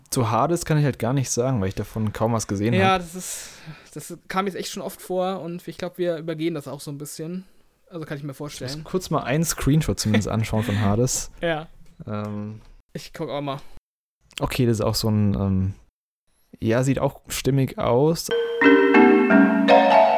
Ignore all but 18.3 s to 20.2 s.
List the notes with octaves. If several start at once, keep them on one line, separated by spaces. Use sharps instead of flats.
A#4
C#4 D4 G4 A#4
A3 B3 D#4 G4
G3 A3 C#4
B4 C#5 D#5 F5 F#5 A#5
E5 F#5 G#5 A5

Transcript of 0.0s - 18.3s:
Zu Hades kann ich halt gar nicht sagen, weil ich davon kaum was gesehen habe. Ja, hab. das ist, das kam jetzt echt schon oft vor und ich glaube, wir übergehen das auch so ein bisschen. Also kann ich mir vorstellen. Ich muss kurz mal einen Screenshot zumindest anschauen von Hades. Ja. Ähm, ich guck auch mal. Okay, das ist auch so ein ähm, ja, sieht auch stimmig aus,